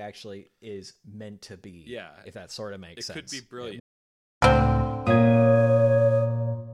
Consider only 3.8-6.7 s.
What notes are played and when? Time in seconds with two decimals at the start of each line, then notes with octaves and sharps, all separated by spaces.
4.42 C#2 A2 D3 C4
5.07 A#2 C#5 D#6 G#6